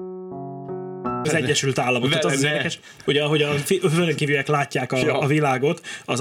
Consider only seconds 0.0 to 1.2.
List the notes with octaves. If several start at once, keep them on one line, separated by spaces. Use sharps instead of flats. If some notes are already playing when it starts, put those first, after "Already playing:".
Already playing: F#3
C#3
F#3
B2 E6